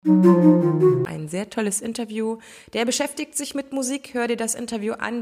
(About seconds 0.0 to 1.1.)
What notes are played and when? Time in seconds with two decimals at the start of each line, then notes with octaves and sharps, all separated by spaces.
0.05 F#3 D#4
0.23 F4
0.27 F#3
0.33 F3
0.42 D#4
0.61 D#3 F4
0.80 F#4
0.90 C3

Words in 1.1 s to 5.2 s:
ein sehr tolles Interview. Der beschäftigt sich mit Musik. Hör dir das Interview an.